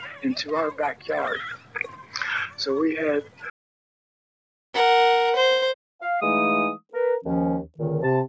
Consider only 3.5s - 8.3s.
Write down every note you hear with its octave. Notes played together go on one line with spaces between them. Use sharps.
A#4 F#5
C5
F5
E3 G#3 A3 D#4 F5 D#6
A#4 B4
D#2 F3 C#4
C#2 A#2 D3 D#3
C3 A5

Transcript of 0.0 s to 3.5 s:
into our backyard. So we had